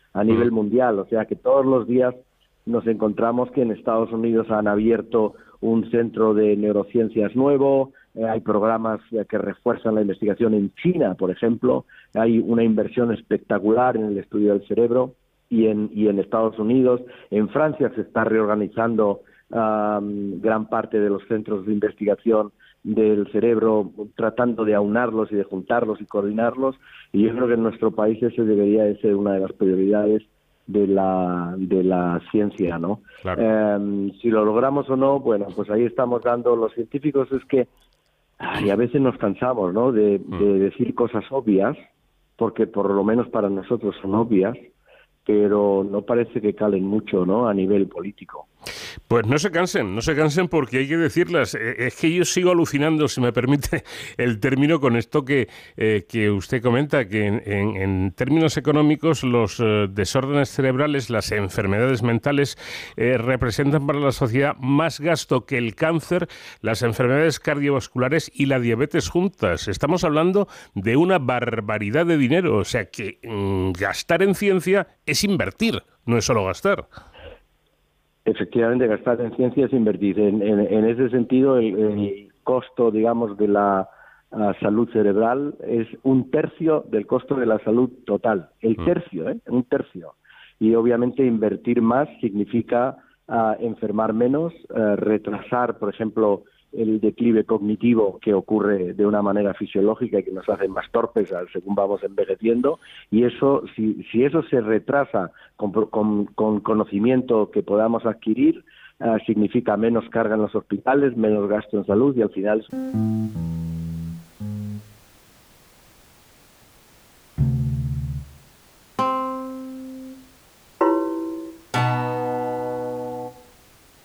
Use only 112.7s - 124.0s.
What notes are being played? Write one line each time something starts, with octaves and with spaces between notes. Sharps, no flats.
C4
A2
E2
G#2
D2 C3 A3
C4
E4 F4 G4 B4 C#5 C6
B2 B3 D#4 A5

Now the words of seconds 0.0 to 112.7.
A nivel hmm. mundial, o sea que todos los días nos encontramos que en Estados Unidos han abierto un centro de neurociencias nuevo, eh, hay programas que refuerzan la investigación en China, por ejemplo, hay una inversión espectacular en el estudio del cerebro y en, y en Estados Unidos, en Francia se está reorganizando gran parte de los centros de investigación del cerebro, tratando de aunarlos y de juntarlos y coordinarlos, y yo creo que en nuestro país ese debería de ser una de las prioridades de la, de la ciencia, ¿no? Em, si lo logramos o no, bueno, pues ahí estamos dando, los científicos es que y a veces nos cansamos, ¿no? De, de mm. decir cosas obvias, porque por lo menos para nosotros son obvias, pero no parece que calen mucho, ¿no? A nivel político. Pues no se cansen, no se cansen porque hay que decirlas. Eh, es que yo sigo alucinando, si me permite el término, con esto que, eh, que usted comenta, que en, términos económicos los eh, desórdenes cerebrales, las enfermedades mentales, representan para la sociedad más gasto que el cáncer, las enfermedades cardiovasculares y la diabetes juntas. Estamos hablando de una barbaridad de dinero, o sea que mm, gastar en ciencia es invertir, no es solo gastar efectivamente gastar en ciencia es invertir. En, ese sentido, el, costo, digamos, de la salud cerebral es un tercio del costo de la salud total. El mm. tercio, ¿eh? Un tercio. Y obviamente invertir más significa ah, enfermar menos, eh, retrasar, por ejemplo, el declive cognitivo que ocurre de una manera fisiológica y que nos hace más torpes según vamos envejeciendo. Y eso si, si eso se retrasa con, con, conocimiento que podamos adquirir ah, significa menos carga en los hospitales menos gasto en salud y al final es